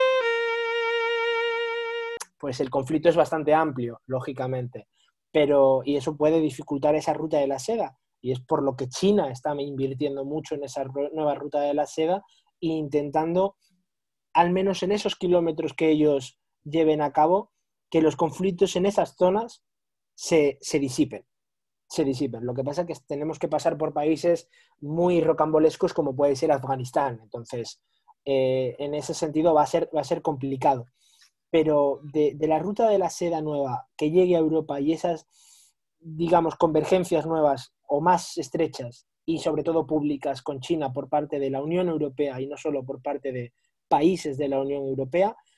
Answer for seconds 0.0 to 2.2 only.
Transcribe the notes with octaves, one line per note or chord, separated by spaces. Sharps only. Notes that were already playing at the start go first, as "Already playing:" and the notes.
Already playing: C5
A#4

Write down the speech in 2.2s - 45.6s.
pues el conflicto es bastante amplio, lógicamente, pero y eso puede dificultar esa ruta de la seda y es por lo que China está invirtiendo mucho en esa nueva ruta de la seda e intentando, al menos en esos kilómetros que ellos lleven a cabo, que los conflictos en esas zonas se, disipen. Se disipen. Lo que pasa es que tenemos que pasar por países muy rocambolescos como puede ser Afganistán. Entonces, eh, en ese sentido va a ser, va a ser complicado pero de, la ruta de la seda nueva que llegue a Europa y esas, digamos, convergencias nuevas o más estrechas y sobre todo públicas con China por parte de la Unión Europea y no solo por parte de países de la Unión Europea,